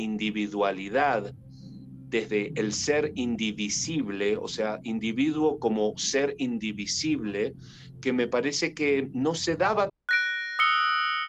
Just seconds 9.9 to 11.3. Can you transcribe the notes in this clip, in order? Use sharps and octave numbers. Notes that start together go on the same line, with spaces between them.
F#6 A#6 D7
D#6 E6 C#7 G7